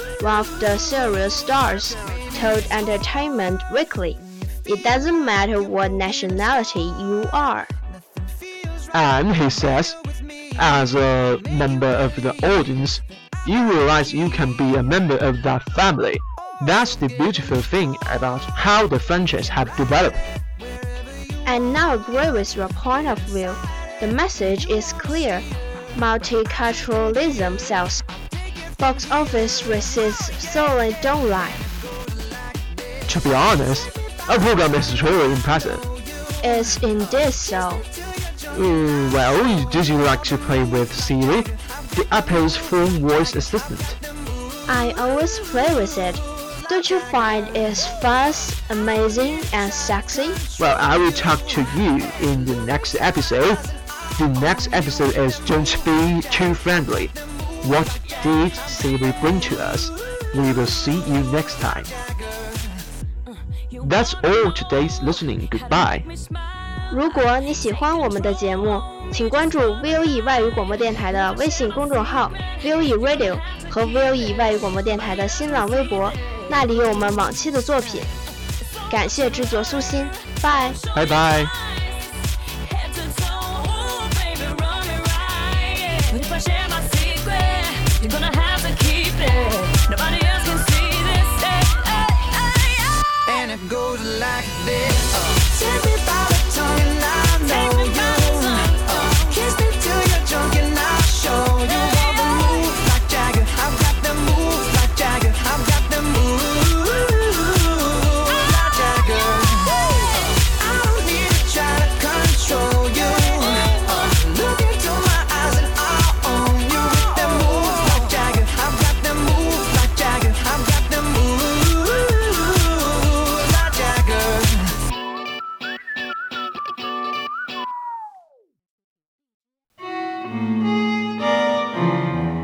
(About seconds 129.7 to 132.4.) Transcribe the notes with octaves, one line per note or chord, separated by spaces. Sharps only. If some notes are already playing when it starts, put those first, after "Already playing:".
E4 F#4
A2 A#3
G#4
B3 A#4 D5
C#3 E3 F3
E2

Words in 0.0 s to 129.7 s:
one of the series stars, told Entertainment Weekly, it doesn't matter what nationality you are. And he says, as a member of the audience, you realize you can be a member of that family. That's the beautiful thing about how the franchise have developed. I now agree with your point of view. The message is clear. Multiculturalism sells. Box office receipts certainly don't lie. To be honest, our program is truly impressive. It's indeed so. Mm, well, did you like to play with Siri, the Apple's phone voice assistant? I always play with it Don't you find it fast, amazing, and sexy? Well, I will talk to you in the next episode. The next episode is Don't Be Too Friendly. What did Siri bring to us? We will see you next time. That's all today's listening. Goodbye. 如果你喜欢我们的节目，请关注 VOE 外语广播电台的微信公众号 VOE Radio 和 VOE 外语广播电台的新浪微博，那里有我们往期的作品。感谢制作苏欣，拜拜。拜。But if